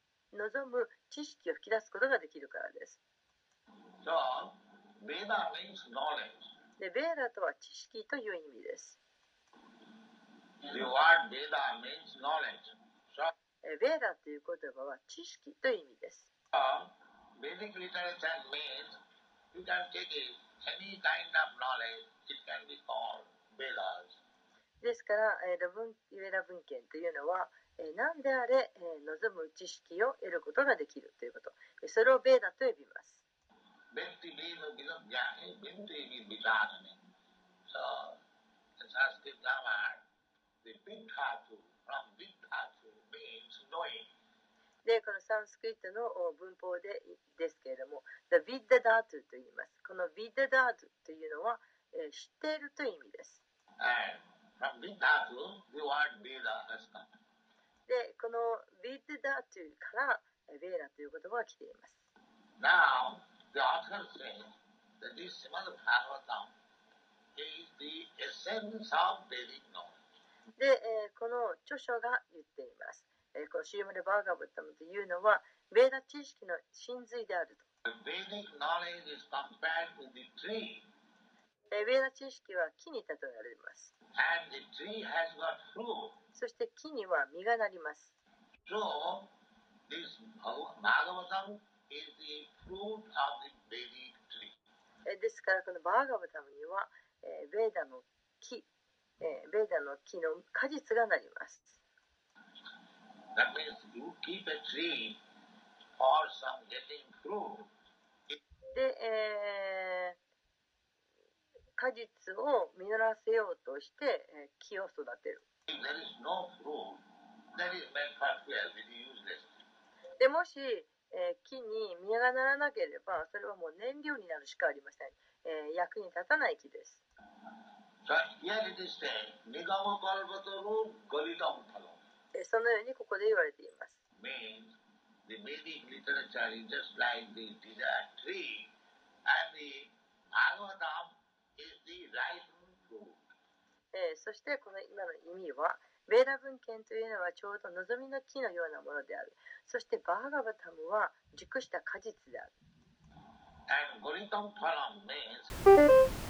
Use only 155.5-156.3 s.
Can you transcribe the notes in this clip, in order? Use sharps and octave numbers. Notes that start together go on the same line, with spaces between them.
G4
D4
C5